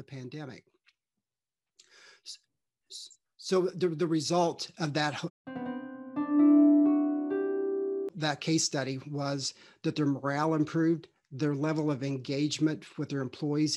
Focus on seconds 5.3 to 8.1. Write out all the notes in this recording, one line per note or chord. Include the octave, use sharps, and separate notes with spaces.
C4
B3
C4
D4
E4
F#4
G4